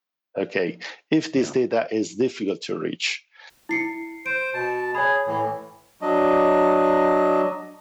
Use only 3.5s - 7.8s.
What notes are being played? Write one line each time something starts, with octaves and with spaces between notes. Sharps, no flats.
E4 C7 C#7
C5 D7
B2 A5
G#4 C#5 B5
A2 E3
F#3 D4 D#5